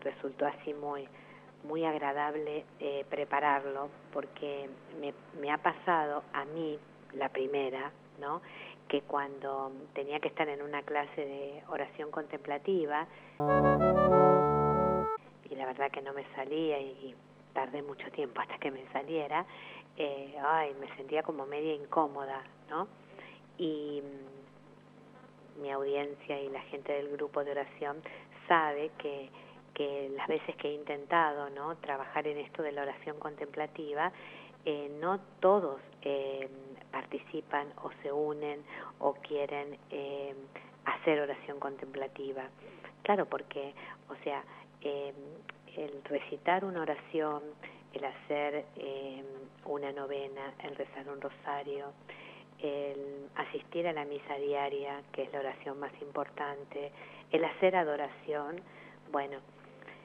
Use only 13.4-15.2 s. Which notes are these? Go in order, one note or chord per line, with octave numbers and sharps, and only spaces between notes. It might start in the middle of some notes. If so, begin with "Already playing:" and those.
Already playing: D3
D2 C#5
C#5
F#3 E5
D5
D3 A4
D2
F#3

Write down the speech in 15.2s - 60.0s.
y la verdad que no me salía y tardé mucho tiempo hasta que me saliera, eh, ay, me sentía como media incómoda, ¿no? Y mm, mi audiencia y la gente del grupo de oración sabe que, que las veces que he intentado, ¿no? Trabajar en esto de la oración contemplativa, eh, no todos eh, participan o se unen o quieren eh, hacer oración contemplativa. Claro, porque, o sea, eh, el recitar una oración, el hacer eh, una novena, el rezar un rosario, el asistir a la misa diaria, que es la oración más importante, el hacer adoración, bueno,